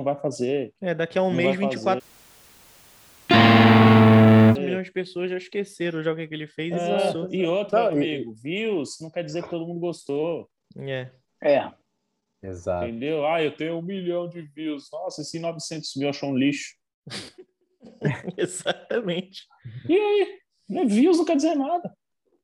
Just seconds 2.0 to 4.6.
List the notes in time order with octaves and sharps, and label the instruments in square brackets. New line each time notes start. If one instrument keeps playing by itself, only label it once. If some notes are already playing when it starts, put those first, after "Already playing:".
[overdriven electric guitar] A2 F4